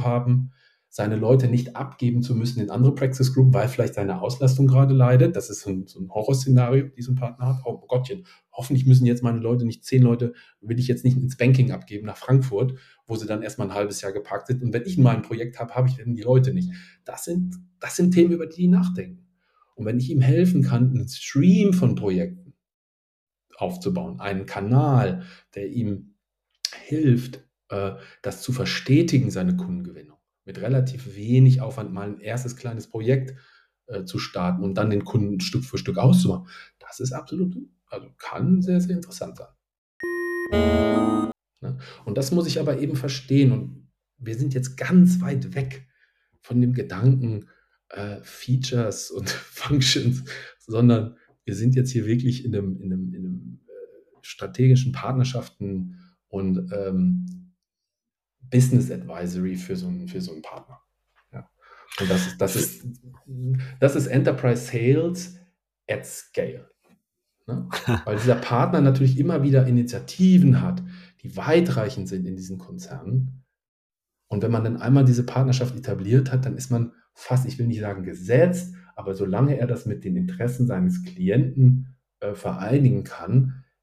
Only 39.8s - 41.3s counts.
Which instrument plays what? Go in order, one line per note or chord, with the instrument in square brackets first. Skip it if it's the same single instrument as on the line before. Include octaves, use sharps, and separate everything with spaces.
[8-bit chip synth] F4 A#6
[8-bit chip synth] E2 A#3 [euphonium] A2 [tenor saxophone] G#3
[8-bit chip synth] B3 D#4 D#6